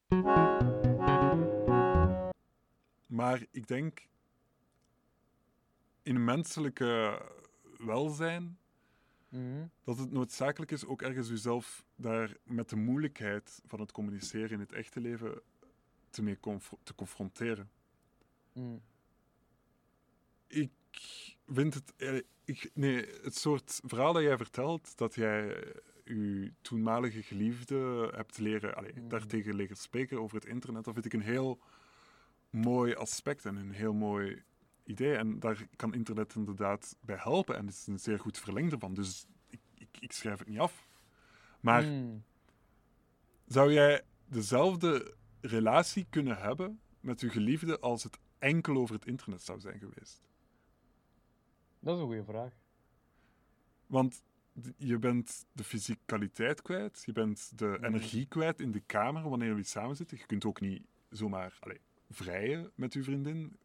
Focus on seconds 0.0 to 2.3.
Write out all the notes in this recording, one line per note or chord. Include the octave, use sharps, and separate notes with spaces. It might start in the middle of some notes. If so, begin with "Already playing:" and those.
F#3
G#3 C#4 F#4 C#5
E3
G#2 B2
B2
F#3 C#4 F#4 C#5
C#3
C#3
G#2 E3
B2 F#3 C#4 F#4 C#5
E2
F#2 F#3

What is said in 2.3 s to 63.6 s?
Maar ik denk in menselijke welzijn mm-hmm. dat het noodzakelijk is ook ergens jezelf daar met de moeilijkheid van het communiceren in het echte leven te mee conf te confronteren. Mm. Ik vind het. Ik, nee, het soort verhaal dat jij vertelt, dat jij je toenmalige geliefde hebt leren, allee, Mm. daartegen leren spreken over het internet, dat vind ik een heel mooi aspect en een heel mooi idee. En daar kan internet inderdaad bij helpen en het is een zeer goed verlengde van. Dus ik, ik, ik schrijf het niet af. Maar Mm. zou jij dezelfde relatie kunnen hebben met je geliefde als het enkel over het internet zou zijn geweest? Dat is een goede vraag. Want je bent de fysicaliteit kwijt, je bent de Mm. energie kwijt in de kamer wanneer jullie samen zitten. Je kunt ook niet zomaar allee, vrijen met je vriendin.